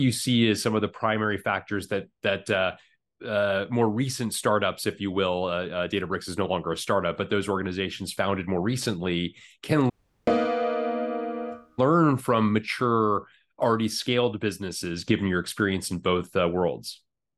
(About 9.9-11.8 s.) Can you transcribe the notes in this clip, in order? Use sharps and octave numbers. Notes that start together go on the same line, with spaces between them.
A#3 B3 D#4 D#5